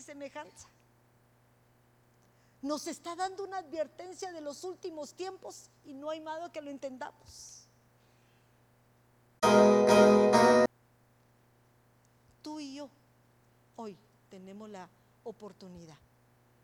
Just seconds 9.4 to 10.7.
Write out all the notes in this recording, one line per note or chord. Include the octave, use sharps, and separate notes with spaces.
B2 G#3 D#4 A#4 D#5
B2 G#3 D#4 A#4 D#5
B2 A#3 D#4 F#4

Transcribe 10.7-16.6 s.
Tú y yo hoy tenemos la oportunidad